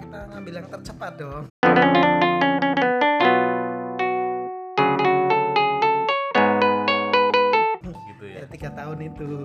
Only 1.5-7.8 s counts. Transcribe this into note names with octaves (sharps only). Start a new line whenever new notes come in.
F2 D3 F3 B3
B3
C#4
F4
D4
F4
C#4
C#4
C#4
B3
D4
B2 F#3 B3 F4
F#4
D2 C#3 F#3 G#4
G#4
F#4
A4
G#4
A4
C#5
G#2 G#3 B3 C#5
B4
C#5
B4
B4
A4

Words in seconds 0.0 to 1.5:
kita ngambil yang tercepat dong.